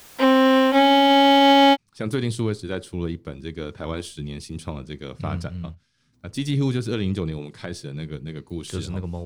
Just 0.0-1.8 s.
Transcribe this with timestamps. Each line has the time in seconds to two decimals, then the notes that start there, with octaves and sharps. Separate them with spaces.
0.19 C4
0.73 C#4